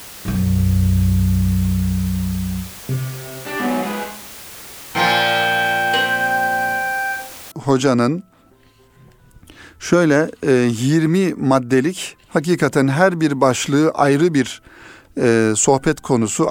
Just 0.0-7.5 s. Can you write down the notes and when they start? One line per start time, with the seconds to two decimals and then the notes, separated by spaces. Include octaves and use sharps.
0.25 B1 F#2
2.89 C3
3.46 D4 G4
3.60 G#2 F#3 B3
3.83 G#3 G#4 B4
4.95 A#2 F3 F4 G5
5.94 C4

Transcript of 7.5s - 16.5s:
Hoca'nın şöyle e, 20 maddelik hakikaten her bir başlığı ayrı bir e, sohbet konusu,